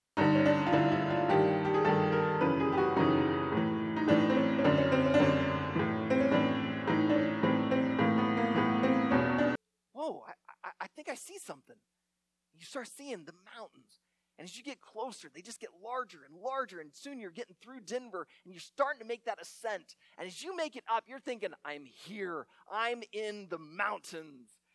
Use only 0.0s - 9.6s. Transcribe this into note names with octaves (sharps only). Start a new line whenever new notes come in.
G2 D3 D#4
C#4
D4
F4
G2 D3 E4
E4
F4
G2 D#3 G4
G4
G#4
G2 D#3 A4
A#4
F#2 C#3 E3 B4
G#4
G4
F#4
F#2 C#3 E3 D#4
A2 E3
D#4
A2 E3 D4
C4
C#4
C#4
F#2 D3 D4
C#4
C4
C#4
D4
F#2 D3 C#4
A2 E3
C4
C#4
A2 E3 D4
A2 E3 D#4
D4
C#4
A2 E3 C4
C4
A2 E3 A#3
B3
A#3
A2 E3 B3
C4
E2 B2 C#4
D4